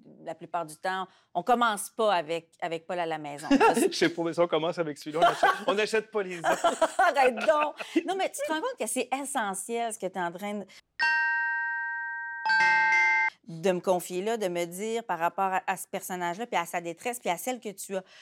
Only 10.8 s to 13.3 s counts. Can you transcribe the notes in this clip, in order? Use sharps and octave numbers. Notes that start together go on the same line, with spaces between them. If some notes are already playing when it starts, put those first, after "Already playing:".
A#5 G6 A#6
A5 G6
A5 A#6 C7
C7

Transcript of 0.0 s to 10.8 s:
La plupart du temps, on commence pas avec, avec Paul à la maison. Mais si on commence avec celui-là, on achète- on n'achète pas les autres. Arrête donc! Non, mais tu te rends compte que c'est essentiel ce que tu es en train